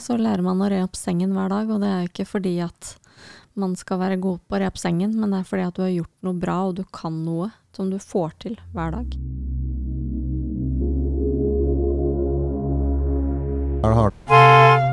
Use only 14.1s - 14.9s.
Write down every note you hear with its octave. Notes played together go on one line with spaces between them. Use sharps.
C3 A4 F5 G#5 C6